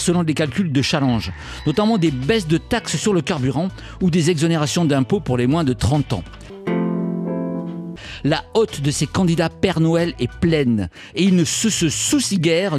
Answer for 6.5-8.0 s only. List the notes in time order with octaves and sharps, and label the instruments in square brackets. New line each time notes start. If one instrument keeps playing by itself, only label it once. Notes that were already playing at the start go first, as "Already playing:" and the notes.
Already playing: [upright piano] G3
[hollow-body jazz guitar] F3 A3 [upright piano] C4 E4 A4 C5
[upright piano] G3
C4 E4 A4 C5
E3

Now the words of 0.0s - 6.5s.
selon les calculs de Challenge, notamment des baisses de taxes sur le carburant ou des exonérations d'impôts pour les moins de 30 ans.